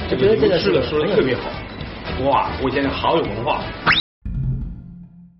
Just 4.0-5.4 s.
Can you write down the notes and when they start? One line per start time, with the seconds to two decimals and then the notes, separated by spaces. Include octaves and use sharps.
4.25 F3
4.34 C3
4.43 B2
4.52 B3
4.61 F3